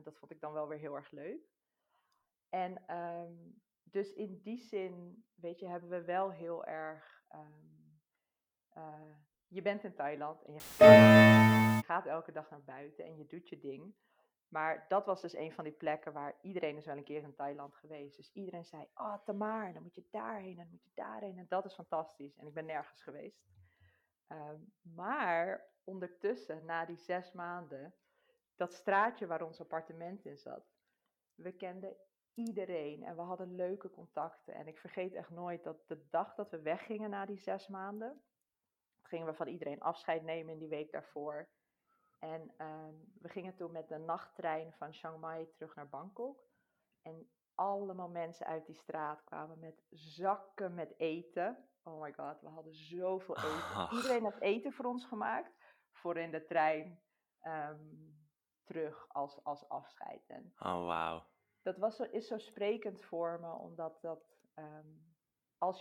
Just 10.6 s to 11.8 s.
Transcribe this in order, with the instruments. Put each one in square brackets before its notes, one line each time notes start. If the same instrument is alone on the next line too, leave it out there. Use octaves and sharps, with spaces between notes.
[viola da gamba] A2 A4 [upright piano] D#5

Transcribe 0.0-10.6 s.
dat vond ik dan wel weer heel erg leuk. En um, dus in die zin, weet je, hebben we wel heel erg uh, je bent in Thailand en je